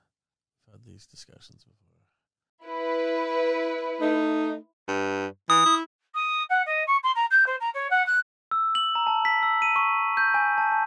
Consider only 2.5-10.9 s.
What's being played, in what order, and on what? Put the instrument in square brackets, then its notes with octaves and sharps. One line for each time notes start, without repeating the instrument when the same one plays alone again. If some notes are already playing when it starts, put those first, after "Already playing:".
[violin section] E4 B4
[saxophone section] A3 D#4
[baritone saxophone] G2
[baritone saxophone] E3 [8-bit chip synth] D#6
[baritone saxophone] E4
[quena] D#6
F#5
D#5
C#6
C6
A#5
G6
C5
A#5
C#5
F#5
F#6
[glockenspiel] E6
F#7
A#5
A5
B6
E6
D#7
C#6
G6
G#5
A5
A5